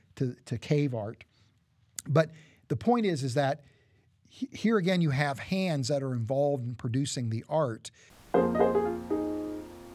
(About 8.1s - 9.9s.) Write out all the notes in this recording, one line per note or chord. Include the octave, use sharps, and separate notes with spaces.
F2 F3 A#3 G#4 C5
D#5
G#4 C5
G#4
F4
D#4 G#4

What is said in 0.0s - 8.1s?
to, to cave art but the point is, is that he- here again you have hands that are involved in producing the art,